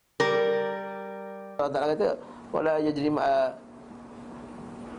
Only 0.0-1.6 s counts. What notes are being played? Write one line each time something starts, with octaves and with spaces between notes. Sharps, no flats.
G3 A#4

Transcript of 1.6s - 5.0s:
Allah Taala kata wala yajrim uh,